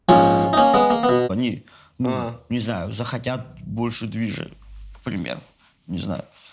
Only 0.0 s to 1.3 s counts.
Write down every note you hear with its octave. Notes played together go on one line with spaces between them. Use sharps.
A#1 G#2 F3 C#4 F4
D#4
A#3 C#4
G#3 B3
A#3
B3
B2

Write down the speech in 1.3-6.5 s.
Они, ну, а. не знаю, захотят больше движа, к примеру. Не знаю.